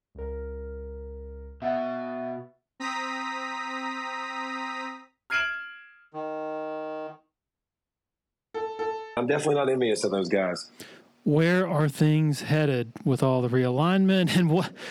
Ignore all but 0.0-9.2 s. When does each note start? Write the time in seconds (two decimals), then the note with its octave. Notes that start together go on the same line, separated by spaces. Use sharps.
0.15 C#2 A#4
1.62 B2 E5 F#5 A6
2.80 C4 A#5 D#6 B6
5.30 F6 G#6 C7 D7 E7 F#7
6.13 D#3
8.54 A4
8.79 A4